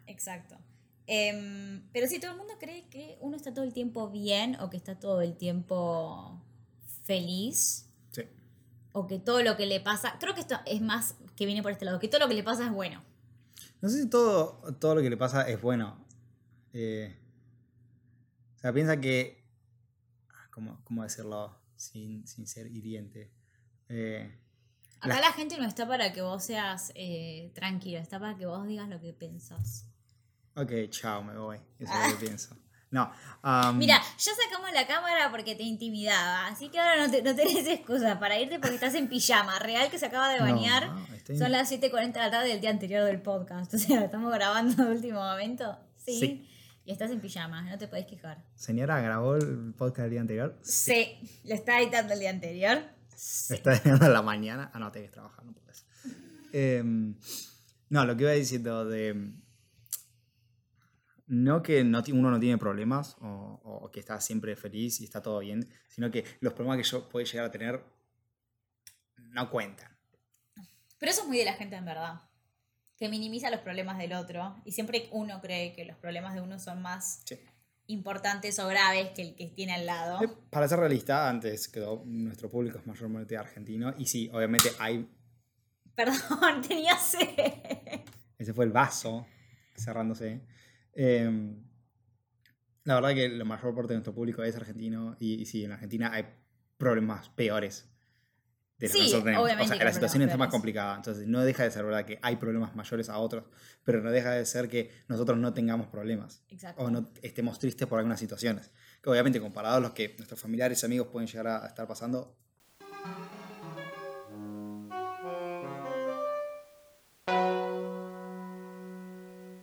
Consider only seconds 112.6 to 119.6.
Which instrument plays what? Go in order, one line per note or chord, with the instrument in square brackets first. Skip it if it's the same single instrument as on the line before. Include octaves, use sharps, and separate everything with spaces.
[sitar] G4
G4
F3
G#4
G3
G#4
D#3
C#5
G4
[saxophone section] G#2
F#4
F3
C#3
C4
D5
[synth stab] F#3 B4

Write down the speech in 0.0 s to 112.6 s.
Exacto. Em, pero sí, todo el mundo cree que uno está todo el tiempo bien o que está todo el tiempo feliz Sí. o que todo lo que le pasa, creo que esto es más que viene por este lado, que todo lo que le pasa es bueno. No sé si todo, todo lo que le pasa es bueno. Eh, o sea, piensa que. ¿Cómo, cómo decirlo sin, sin ser hiriente? Eh, Acá la gente no está para que vos seas eh, tranquilo, está para que vos digas lo que pensás. ok, chao, me voy. Eso es lo que pienso. No. um, Mira, ya sacamos la cámara porque te intimidaba, así que ahora no, te, no tenés excusa para irte porque estás en pijama. Real que se acaba de No, bañar. no, estoy- Son las 7.40 de la tarde del día anterior del podcast. O sea, estamos grabando de último momento. Sí. Sí. Y estás en pijama, no te podés quejar. Señora, ¿grabó el podcast del día anterior? Sí, lo estaba editando el día anterior. Me está editando en la mañana. Ah, no, tenés que trabajar, no puedes. Em, no, lo que iba diciendo de. No que no, uno no tiene problemas o, o que está siempre feliz y está todo bien, sino que los problemas que yo puedo llegar a tener no cuentan. Pero eso es muy de la gente en verdad. que minimiza los problemas del otro y siempre uno cree que los problemas de uno son más Sí. importantes o graves que el que tiene al lado. Eh, Para ser realista, antes nuestro público es mayormente argentino y sí, obviamente hay Perdón, tenía sed. ese fue el vaso cerrándose. Eh, la verdad que la mayor parte de nuestro público es argentino y, y sí, en Argentina hay problemas peores de los Sí, que nosotros tenemos. O obviamente sea, que la situación está más complicada. Entonces, no deja de ser verdad que hay problemas mayores a otros, pero no deja de ser que nosotros no tengamos problemas. Exacto. O no estemos tristes por algunas situaciones. Que obviamente, comparado a los que nuestros familiares y amigos pueden llegar a estar pasando,